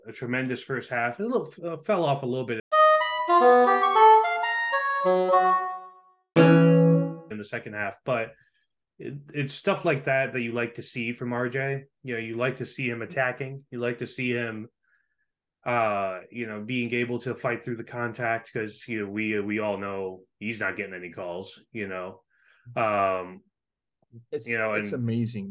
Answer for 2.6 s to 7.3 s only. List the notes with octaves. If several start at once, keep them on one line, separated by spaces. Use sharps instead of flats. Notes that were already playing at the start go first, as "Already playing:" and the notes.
D#5
B5
F4
B3
G4
C#6
A4
F5
A#5
C#5
F#3
F#4
E3 C#4